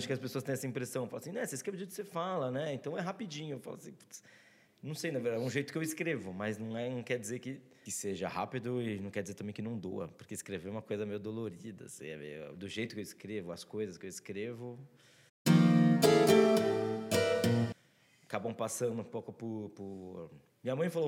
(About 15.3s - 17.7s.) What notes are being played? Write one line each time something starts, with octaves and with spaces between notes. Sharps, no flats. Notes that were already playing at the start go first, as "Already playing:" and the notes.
D#3 F3 A#3
E4 G#4 A4 D5 E5 F5
A3 G4 E5
A2
A#4 B4 D5 E5
A#2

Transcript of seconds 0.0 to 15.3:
acho que as pessoas têm essa impressão, falam assim, né, você escreve do jeito que você fala, né? Então é rapidinho. Eu falo assim, "Putz, Não sei, na verdade, é um jeito que eu escrevo, mas não, é, não quer dizer que, que seja rápido e não quer dizer também que não doa, porque escrever é uma coisa meio dolorida, assim, é do jeito que eu escrevo, as coisas que eu escrevo